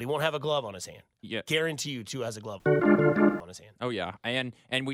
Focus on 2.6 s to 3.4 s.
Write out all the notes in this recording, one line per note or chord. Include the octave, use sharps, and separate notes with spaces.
D3 F#4
G#3 D4 F4
D3 F4
G#3 D4 F4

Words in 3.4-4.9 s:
on his hand. Oh yeah, and and we